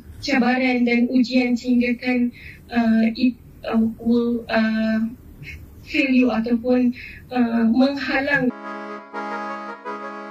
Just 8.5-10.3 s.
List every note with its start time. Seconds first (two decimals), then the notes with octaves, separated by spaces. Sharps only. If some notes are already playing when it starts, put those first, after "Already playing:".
Already playing: G#3 C#4 E4
8.65 G#4
8.89 G#4
9.13 G#3 C#4 E4 G#4 A#4
9.30 A#4
9.49 C#5
9.68 A#4
9.85 G#3 C#4 E4 G#4 B4
10.03 C#5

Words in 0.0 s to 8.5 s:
cabaran dan ujian sehingga kan uh, it uh, will uh, fail you ataupun uh, menghalang